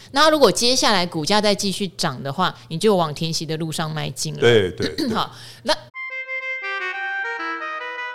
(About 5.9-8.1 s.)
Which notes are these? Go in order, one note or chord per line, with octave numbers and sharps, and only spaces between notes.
C6
C5
C5
C5
G4
F#4
G5
A#4
E4
D#5
B4
B4